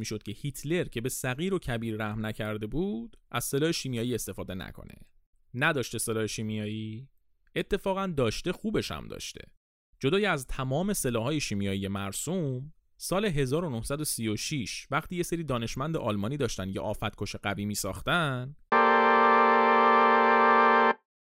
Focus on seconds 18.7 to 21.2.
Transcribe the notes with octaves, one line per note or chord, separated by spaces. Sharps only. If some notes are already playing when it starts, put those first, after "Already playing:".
A#3 G4 A4 C5 D5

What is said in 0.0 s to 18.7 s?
می شد که هیتلر که به صغیر و کبیر رحم نکرده بود از سلاح شیمیایی استفاده نکنه؟ نداشته سلاح شیمیایی اتفاقا داشته خوبش هم داشته. جدای از تمام سلاحهای شیمیایی مرسوم سال 1936 وقتی یه سری دانشمند آلمانی داشتن یه آفتکش قوی می ساختن